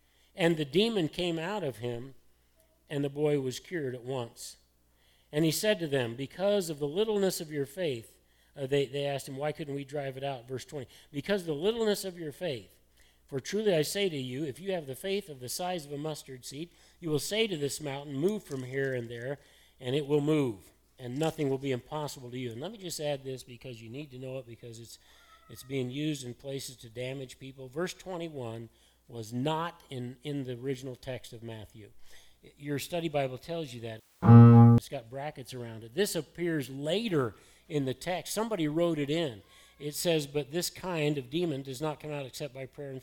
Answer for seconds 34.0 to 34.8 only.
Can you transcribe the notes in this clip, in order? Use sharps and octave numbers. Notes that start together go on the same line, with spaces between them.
A#2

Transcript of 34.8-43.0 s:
It's got brackets around it. This appears later in the text. Somebody wrote it in. It says, But this kind of demon does not come out except by prayer and